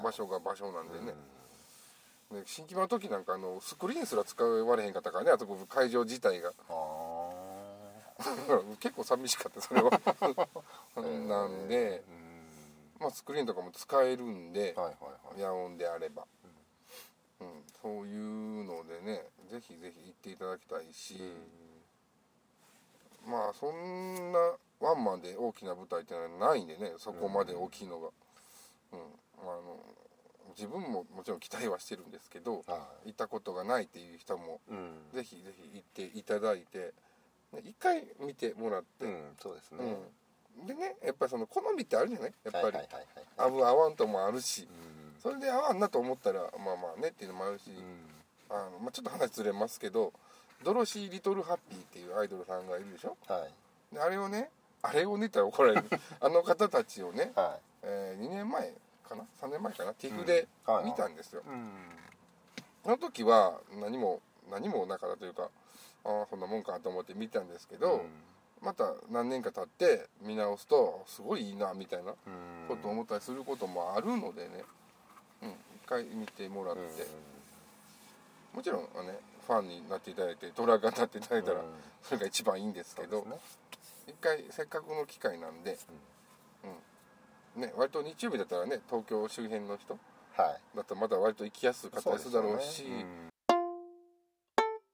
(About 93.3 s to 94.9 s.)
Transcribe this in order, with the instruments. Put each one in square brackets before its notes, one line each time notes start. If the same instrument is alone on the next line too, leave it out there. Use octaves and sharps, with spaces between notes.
[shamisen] F4
A4